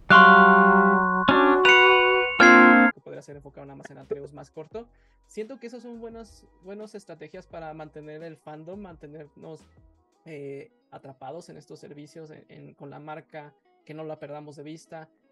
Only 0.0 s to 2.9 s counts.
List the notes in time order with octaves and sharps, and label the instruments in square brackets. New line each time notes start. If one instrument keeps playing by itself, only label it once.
[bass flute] F#3 [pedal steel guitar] G3 F5 [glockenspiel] C6 C#6 F#6
[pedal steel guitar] C#4 D4 [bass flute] F#4
[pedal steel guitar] B4 F#5 [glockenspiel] C#7 F7
[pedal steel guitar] A#3 C4 D4 [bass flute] F4 [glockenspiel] F6 G#6 C7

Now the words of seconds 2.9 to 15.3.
que podría ser enfocado nada más en Atreus más corto. Siento que esas son buenas, buenas estrategias para mantener el fandom, mantenernos eh, atrapados en estos servicios, con la marca, que no la perdamos de vista